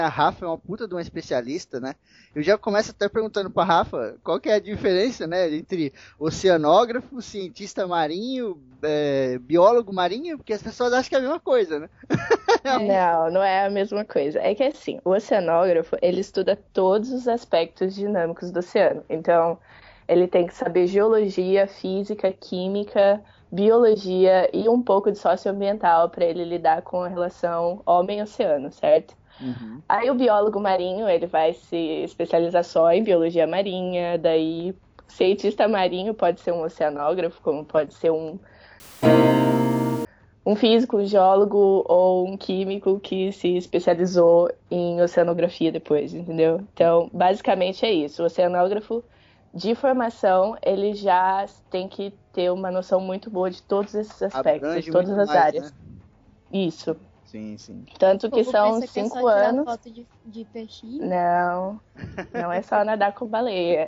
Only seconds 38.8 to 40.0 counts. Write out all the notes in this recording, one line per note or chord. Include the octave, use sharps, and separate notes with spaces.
C3 A#3 D#4 E4 G4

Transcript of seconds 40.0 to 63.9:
um físico, um geólogo ou um químico que se especializou em oceanografia depois, entendeu? Então, basicamente é isso. O oceanógrafo de formação, ele já tem que ter uma noção muito boa de todos esses aspectos, Abrange todas muito as mais, áreas. né? Isso. Sim, sim. Tanto que são que é cinco tirar anos. foto de, de peixinho. Não, não é só nadar com baleia.